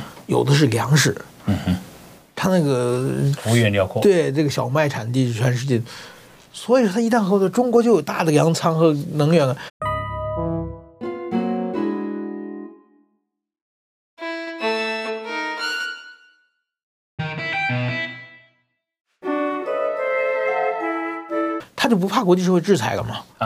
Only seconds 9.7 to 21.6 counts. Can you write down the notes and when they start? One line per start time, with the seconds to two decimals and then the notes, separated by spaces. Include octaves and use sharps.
9.82 D1 C#2 G#2 D#5 B5
10.37 E3
11.01 B3 F4 F5
11.31 F#3 A#3 C4 F#4
11.74 G#3 D4 E4 F#4
14.19 E4
14.60 A3 E6
15.25 D#4 A#4
15.59 F6 F#6
17.19 D#3
17.39 E4
17.54 G5
17.69 B2
17.88 E4
19.23 D4 F#4
19.66 A4 B4 C#5 D#5 E5 D#6
19.97 C5 D5
20.48 F5 F#5
20.80 E4 G#5
21.30 E4 A4 D5 E6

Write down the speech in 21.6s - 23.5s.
它就不怕国际社会制裁了嘛？